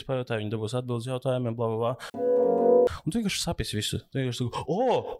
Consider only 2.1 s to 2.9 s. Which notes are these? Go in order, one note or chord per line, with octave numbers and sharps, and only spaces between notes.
C#3 B3
A#3
F#2
B3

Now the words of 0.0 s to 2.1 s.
es pajautāju, viņi dabūs atbildes jautājumiem, bla, bla, bla.